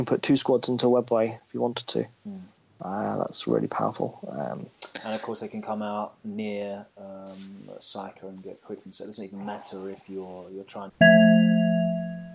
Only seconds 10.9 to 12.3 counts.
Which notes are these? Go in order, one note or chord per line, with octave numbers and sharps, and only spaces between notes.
F3 A3 E5 G#6 F7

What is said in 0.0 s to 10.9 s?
put two squads into a webway if you wanted to. Mm. Uh, that's really powerful. Um, And of course, they can come out near um, Psyker and get quickened. So it doesn't even matter if you're you're trying